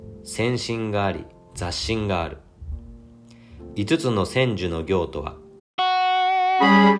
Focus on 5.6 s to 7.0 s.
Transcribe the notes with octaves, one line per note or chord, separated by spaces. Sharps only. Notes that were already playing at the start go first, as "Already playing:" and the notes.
F#4
G3 C#4 G#4 B5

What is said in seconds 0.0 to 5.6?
先進があり、雑心がある。五つの千樹の行とは、